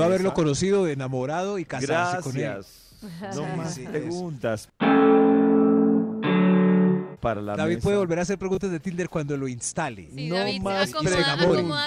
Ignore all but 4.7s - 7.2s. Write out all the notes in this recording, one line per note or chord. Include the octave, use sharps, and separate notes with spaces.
F2 A2 C#4 A4 G5 G#5
D3 F#3